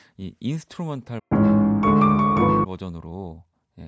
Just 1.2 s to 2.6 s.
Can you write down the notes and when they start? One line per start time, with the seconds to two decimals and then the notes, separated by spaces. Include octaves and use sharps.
1.31 A1 G#2 G#3 C#4
1.83 D2 D3 G#3 C#6
2.01 D6
2.19 C#6
2.36 G#1 G#2 F3 B3 C#6